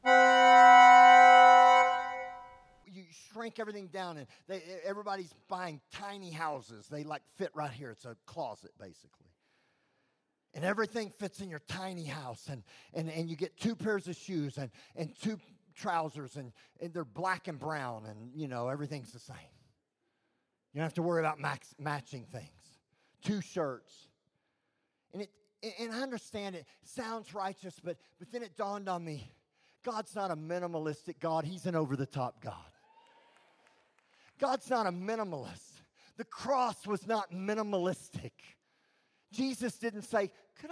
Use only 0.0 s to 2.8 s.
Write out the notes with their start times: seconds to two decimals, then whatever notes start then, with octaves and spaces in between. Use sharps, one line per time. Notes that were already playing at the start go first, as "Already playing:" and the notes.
0.06 C4 F#5 B5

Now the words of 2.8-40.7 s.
you shrink everything down and they, everybody's buying tiny houses. They like fit right here. It's a closet basically. And everything fits in your tiny house and, and, and you get two pairs of shoes and, and two trousers and, and they're black and brown and you know everything's the same. You don't have to worry about max, matching things. Two shirts. And it and I understand it sounds righteous, but, but then it dawned on me God's not a minimalistic God, He's an over the top God. God's not a minimalist. The cross was not minimalistic. Jesus didn't say, Could